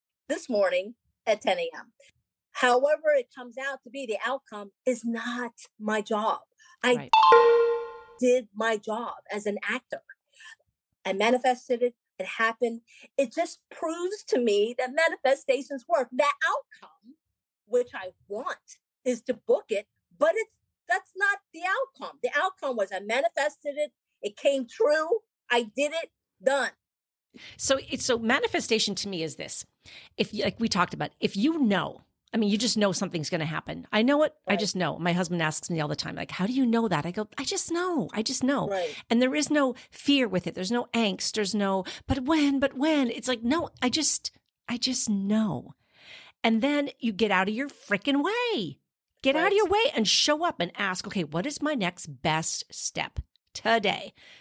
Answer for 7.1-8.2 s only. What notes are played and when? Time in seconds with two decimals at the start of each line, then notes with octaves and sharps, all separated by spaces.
7.13 A5
7.23 C6
7.32 A#4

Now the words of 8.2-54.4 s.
did my job as an actor. I manifested it. It happened. It just proves to me that manifestations work. That outcome, which I want, is to book it, but it's that's not the outcome. The outcome was I manifested it. It came true. I did it. Done. So it's so manifestation to me is this. If like we talked about, if you know, I mean, you just know something's going to happen. I know it. I just know. My husband asks me all the time, like, how do you know that? I go, I just know. I just know. Right. And there is no fear with it. There's no angst. There's no, but when, but when it's like, no, I just, I just know. And then you get out of your freaking way. Get out of your way and show up and ask, okay, what is my next best step today?